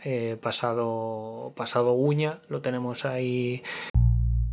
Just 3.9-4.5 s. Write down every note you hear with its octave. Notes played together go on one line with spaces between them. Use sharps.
A#1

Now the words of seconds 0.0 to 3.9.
eh, pasado, pasado Uña, lo tenemos ahí